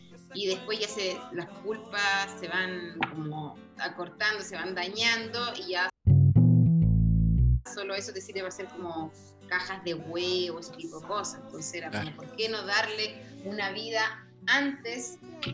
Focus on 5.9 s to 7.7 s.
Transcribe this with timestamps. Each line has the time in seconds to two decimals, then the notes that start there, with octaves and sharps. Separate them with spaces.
6.07 G2 C#3
6.35 A#2 E3 B3
6.66 E3
6.82 A1
7.38 B1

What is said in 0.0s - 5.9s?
y después ya se, las pulpas se van como acortando, se van dañando y ya